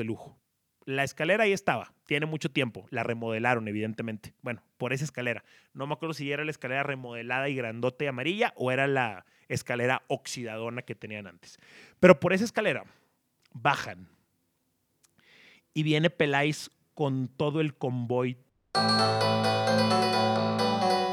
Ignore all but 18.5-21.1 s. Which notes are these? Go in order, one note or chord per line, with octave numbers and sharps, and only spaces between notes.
A1 G4
G4
A2 A4
A1 B4
A2 B4
A1 C5
B4
F#3 A4
B4
A2 B4
A1
G2 B4
F#3
B4